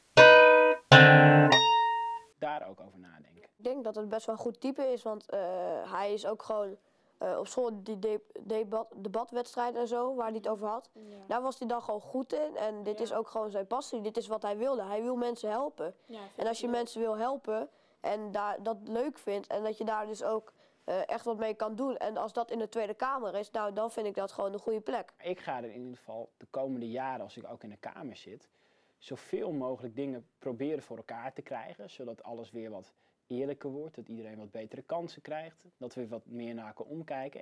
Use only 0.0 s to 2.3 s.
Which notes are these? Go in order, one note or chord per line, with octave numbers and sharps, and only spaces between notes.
D#4 B4
D3 D#3 C4
A#5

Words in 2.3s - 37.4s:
daar ook over nadenk. Ik denk dat het best wel een goed type is, want eh, hij is ook gewoon eh, op school die de debat, debatwedstrijden en zo, waar hij het over had. Daar was hij dan gewoon goed in en dit is ook gewoon zijn passie. Dit is wat hij wilde. Hij wil mensen helpen. Ja, en als je leuk. mensen wil helpen en daar, dat leuk vindt en dat je daar dus ook eh, echt wat mee kan doen. En als dat in de Tweede Kamer is, nou, dan vind ik dat gewoon een goede plek. Ik ga er in ieder geval de komende jaren, als ik ook in de Kamer zit, zoveel mogelijk dingen proberen voor elkaar te krijgen. Zodat alles weer wat eerlijker wordt, dat iedereen wat betere kansen krijgt. Dat we wat meer naar elkaar omkijken.